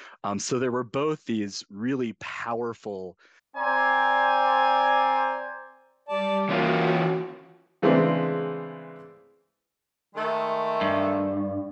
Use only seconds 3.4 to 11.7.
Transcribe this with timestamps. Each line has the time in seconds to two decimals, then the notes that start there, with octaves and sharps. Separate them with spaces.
3.56 C4 C5 D5 G#5 A#5
6.09 G3 D5 A5
6.49 E3 A#3 C#4 F4 F#4
7.82 C#3 E3 G#3 A3 C4 D4
10.15 D#3 G#3 A3
10.81 G2